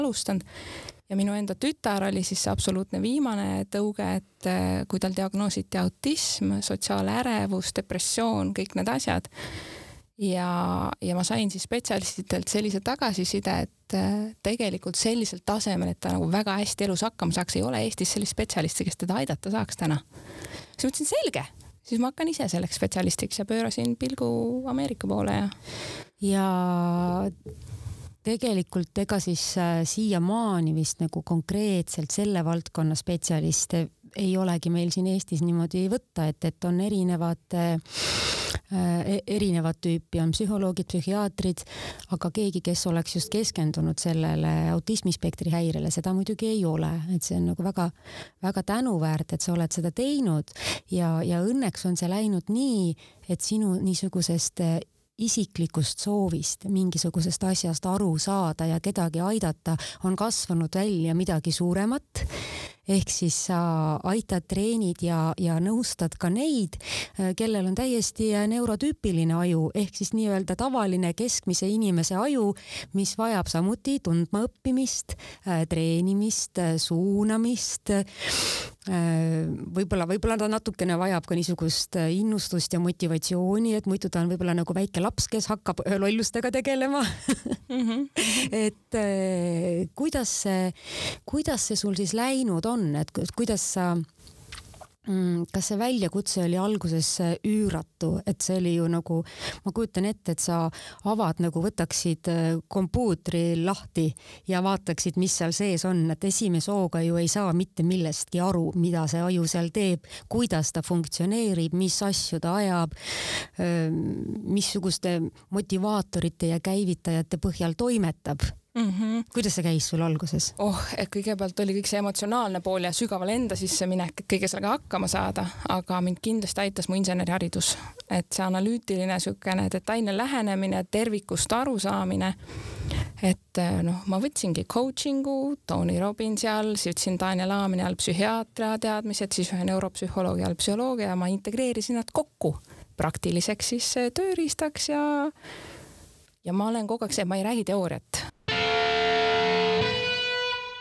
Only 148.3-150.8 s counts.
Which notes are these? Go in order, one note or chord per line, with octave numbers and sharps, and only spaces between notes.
A4 F5
B4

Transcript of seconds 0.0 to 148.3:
alustanud ja minu enda tütar oli siis see absoluutne viimane tõuge, et äh, kui tal diagnoositi autism, sotsiaalärevus, depressioon, kõik need asjad. ja, ja ma sain siis spetsialistidelt sellise tagasiside, et äh, tegelikult sellisel tasemel, et ta nagu väga hästi elus hakkama saaks, ei ole Eestis sellist spetsialisti, kes teda aidata saaks täna. siis mõtlesin, selge, siis ma hakkan ise selleks spetsialistiks ja pöörasin pilgu Ameerika poole ja. ja tegelikult ega siis äh, siiamaani vist nagu konkreetselt selle valdkonna spetsialiste ei olegi meil siin Eestis niimoodi võtta, et, et on erinevad äh, e-, erinevat tüüpi, on psühholoogid, psühhiaatrid, aga keegi, kes oleks just keskendunud sellele autismispektri häirele, seda muidugi ei ole, et see on nagu väga-väga tänuväärt, et sa oled seda teinud ja, ja õnneks on see läinud nii, et sinu niisugusest isiklikust soovist mingisugusest asjast aru saada ja kedagi aidata, on kasvanud välja midagi suuremat ehk siis sa aitad, treenid ja, ja nõustad ka neid, kellel on täiesti neurotüüpiline aju ehk siis nii-öelda tavaline keskmise inimese aju, mis vajab samuti tundmaõppimist, treenimist, suunamist. Võib-olla, võib-olla ta natukene vajab ka niisugust innustust ja motivatsiooni, et muidu ta on võib-olla nagu väike laps, kes hakkab lollustega tegelema mm. -hmm. et kuidas see, kuidas see sul siis läinud on? et kuidas sa kas see väljakutse oli alguses üüratu, et see oli ju nagu, ma kujutan ette, et sa avad nagu võtaksid äh, kompuutri lahti ja vaataksid, mis seal sees on, et esimese hooga ju ei saa mitte millestki aru, mida see aju seal teeb, kuidas ta funktsioneerib, mis asju ta ajab, missuguste motivaatorite ja käivitajate põhjal toimetab mm. -hmm. kuidas see käis sul alguses? oh, kõigepealt oli kõik see emotsionaalne pool ja sügavale enda sisse minek, et kõige sellega hakkama saada, aga mind kindlasti aitas mu inseneriharidus, et see analüütiline niisugune detailne lähenemine, tervikust arusaamine et eh, noh, ma võtsingi coaching'u Tony Robbinsi all, siis võtsin Daniel Aamini all psühhiaatria teadmised, siis ühe neuropsühholoogi all psühholoogia ja ma integreerisin nad kokku praktiliseks siis tööriistaks ja ja ma olen kogu aeg see, ma ei räägi teooriat,